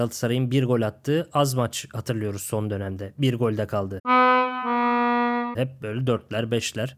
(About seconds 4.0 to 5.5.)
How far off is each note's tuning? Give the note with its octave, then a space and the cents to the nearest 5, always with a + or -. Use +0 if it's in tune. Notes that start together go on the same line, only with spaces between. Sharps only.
B3 +40
B3 -45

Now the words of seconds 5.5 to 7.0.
Hep böyle dörtler beşler.